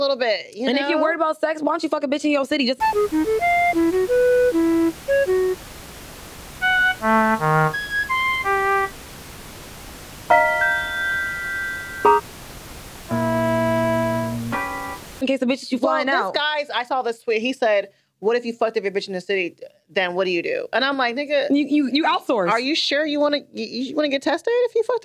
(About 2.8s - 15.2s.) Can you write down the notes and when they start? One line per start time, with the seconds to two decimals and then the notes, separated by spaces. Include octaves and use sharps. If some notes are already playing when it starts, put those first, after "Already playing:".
2.81 A5
2.94 G#4
3.12 D#4
3.26 A4
3.40 F5
3.74 E4
3.92 F#4
4.08 B4
4.53 E4
5.08 C#5
5.27 F#4
6.61 F#5
7.02 A3
7.40 D#3
7.73 G#6
8.09 C6
8.44 G4
10.30 D#5 F5 A#5 F6 B6
10.61 G6
12.05 G#4 A#5 D#6
13.11 A#2 E4
14.52 C#4 G4 B4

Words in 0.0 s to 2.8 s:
little bit. You and know? if you're worried about sex, why don't you fuck a bitch in your city just